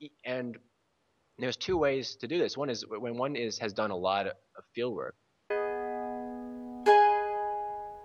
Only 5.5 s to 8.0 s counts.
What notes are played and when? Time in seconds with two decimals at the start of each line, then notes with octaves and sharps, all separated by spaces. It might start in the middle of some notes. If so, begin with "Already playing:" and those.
Already playing: B3 G#4 D#5
6.86 G#4 B4 D#5 G#5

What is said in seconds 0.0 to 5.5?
and there's two ways to do this. One is when one is has done a lot of, of field work